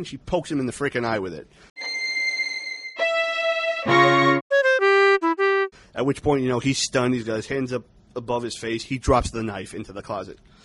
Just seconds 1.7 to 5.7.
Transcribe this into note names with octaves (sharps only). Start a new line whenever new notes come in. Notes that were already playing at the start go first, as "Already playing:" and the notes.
C7
E5
C#3 F4 C#5 C#6 A#6
C#5
C5
G4
E4
G4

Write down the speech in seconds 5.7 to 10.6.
At which point, you know, he's stunned. He's got his hands up above his face. He drops the knife into the closet.